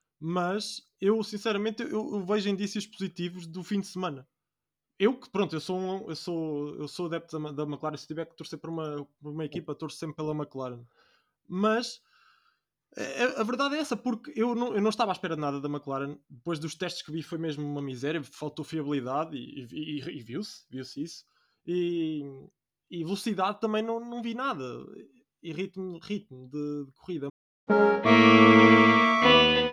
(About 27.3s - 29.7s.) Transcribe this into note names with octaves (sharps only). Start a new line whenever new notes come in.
F#3 G#3 C#4 A#4
A2 A#3 E5 C#6 D6
D#2 B3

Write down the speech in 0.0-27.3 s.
Mas eu, sinceramente, eu, eu vejo indícios positivos do fim de semana. Eu que, pronto, eu sou, um, eu sou, eu sou adepto da, da McLaren, se tiver que torcer por uma, por uma equipa, torço sempre pela McLaren. Mas é, é, a verdade é essa, porque eu não, eu não estava à espera de nada da McLaren. Depois dos testes que vi, foi mesmo uma miséria. Faltou fiabilidade e, e, e, e viu-se, viu-se isso. E, e, velocidade também não, não vi nada. E ritmo, ritmo de, de, corrida.